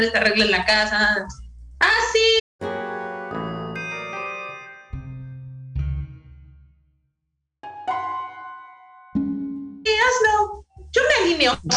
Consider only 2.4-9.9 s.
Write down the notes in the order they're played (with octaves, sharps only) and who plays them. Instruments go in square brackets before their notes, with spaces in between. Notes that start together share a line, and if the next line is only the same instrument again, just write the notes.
[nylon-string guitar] F#3 A#3 G#4 [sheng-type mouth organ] G4 B4 C#5
[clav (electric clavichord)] A1 E3 [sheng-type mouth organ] A3 [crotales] D#6
[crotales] G6 C7 D#7
[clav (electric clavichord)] A#4 [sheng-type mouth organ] D5
[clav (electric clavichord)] G4 C5
[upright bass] C3
[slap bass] C#2 D#3
[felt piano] G#5
F#5 B5 C6
[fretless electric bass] G#3 C#4